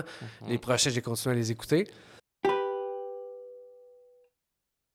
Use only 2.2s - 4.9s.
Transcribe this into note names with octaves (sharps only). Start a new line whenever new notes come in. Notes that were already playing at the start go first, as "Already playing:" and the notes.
G4 B4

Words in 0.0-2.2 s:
Mm-hmm. Les prochains, j'ai continué à les écouter.